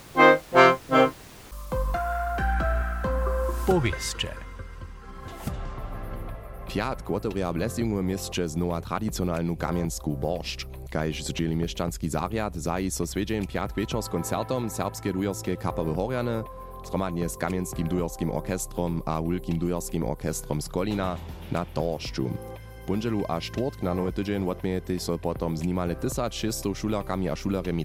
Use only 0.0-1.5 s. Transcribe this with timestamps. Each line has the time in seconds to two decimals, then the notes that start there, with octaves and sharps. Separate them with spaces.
0.17 D#3 C4 F4 C5
0.54 C3 F3 C4
0.90 C3 D#3 C4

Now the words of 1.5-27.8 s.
Powieszcze. Piat kwotoria w Lesjungu mieście znowa tradycjonalną kamienską borszcz. Kajż zdzieli mieszczanski zariad, zaji so swiedzień piat wieczor z koncertom serbskie dujorskie kapery Horiane, zgromadnie z Kamienskim Dujorskim Orkestrom a Wielkim Dujorskim Orkestrom z Kolina na Torszczu. Bunželu a štvrtk na nowy tydzień odmiejete so potom z nimale 1600 šulerkami a šulerami